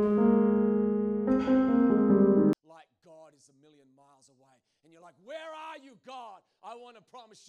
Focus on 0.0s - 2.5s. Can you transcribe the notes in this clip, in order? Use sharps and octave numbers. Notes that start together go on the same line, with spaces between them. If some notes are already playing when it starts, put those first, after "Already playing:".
Already playing: G#3
A#3
C4
C4
A#3
G#3
G3
D#3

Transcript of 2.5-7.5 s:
like God is a million miles away. And you're like, Where are you, God? I want to promise